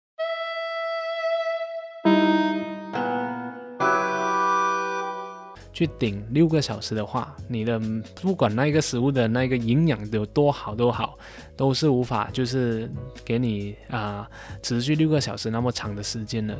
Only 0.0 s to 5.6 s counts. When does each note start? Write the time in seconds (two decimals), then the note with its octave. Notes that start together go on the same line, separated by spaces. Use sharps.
0.19 E5
2.05 G3 D#4 E4
2.93 A#2 B3
3.80 F#3 E4 G4 B4 D6